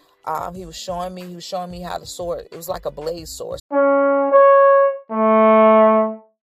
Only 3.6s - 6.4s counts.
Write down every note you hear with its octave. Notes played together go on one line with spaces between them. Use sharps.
C#4
C#5
A3